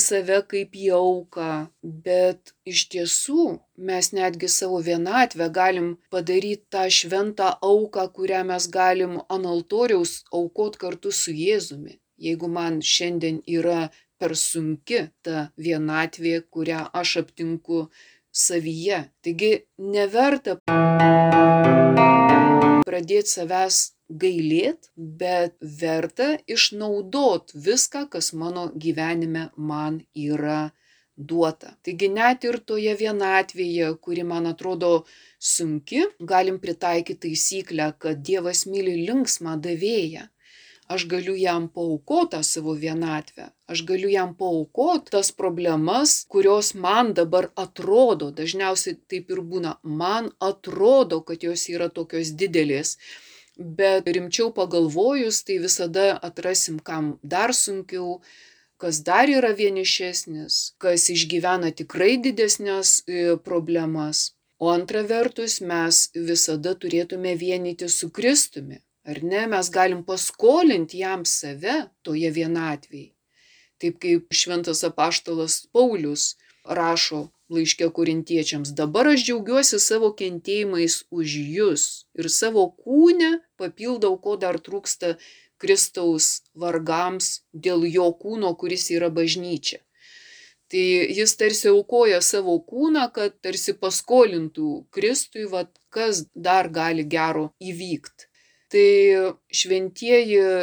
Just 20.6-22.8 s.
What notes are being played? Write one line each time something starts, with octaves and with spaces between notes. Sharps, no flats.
E3
E3
E3
C3
A#3
D3
D3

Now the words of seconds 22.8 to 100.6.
pradėti savęs gailėt, bet verta išnaudot viską, kas mano gyvenime man yra duota. Taigi net ir toje vienatvėje, kuri man atrodo sunki, galim pritaikyti taisyklę, kad Dievas myli linksmą davėją aš galiu jam paaukot tą savo vienatvę, aš galiu jam paaukot tas problemas, kurios man dabar atrodo, dažniausiai taip ir būna, man atrodo, kad jos yra tokios didelės. Bet rimčiau pagalvojus, tai visada atrasim, kam dar sunkiau, kas dar yra vienišesnis, kas išgyvena tikrai didesnės e, problemas. O antra vertus, mes visada turėtume vienyti su Kristumi. Ar ne, mes galim paskolinti jam save toje vienatvėje. Taip kaip šventas apaštalas Paulius rašo laiškė korintiečiams, dabar aš džiaugiuosi savo kentėjimais už jūs ir savo kūnę papildau, ko dar trūksta Kristaus vargams dėl jo kūno, kuris yra bažnyčia. Tai jis tarsi aukoja savo kūną, kad tarsi paskolintų Kristui, vad kas dar gali gero įvykti tai šventieji